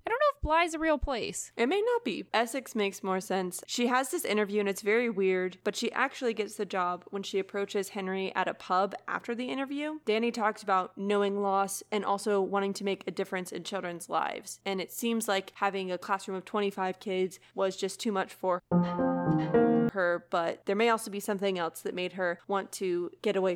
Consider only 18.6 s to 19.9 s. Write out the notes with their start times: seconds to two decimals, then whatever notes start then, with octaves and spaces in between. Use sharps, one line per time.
18.71 F3
18.99 C4
19.26 D#3
19.54 A#3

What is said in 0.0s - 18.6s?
I don't know if Bly's a real place. It may not be. Essex makes more sense. She has this interview and it's very weird, but she actually gets the job when she approaches Henry at a pub after the interview. Danny talks about knowing loss and also wanting to make a difference in children's lives. And it seems like having a classroom of 25 kids was just too much for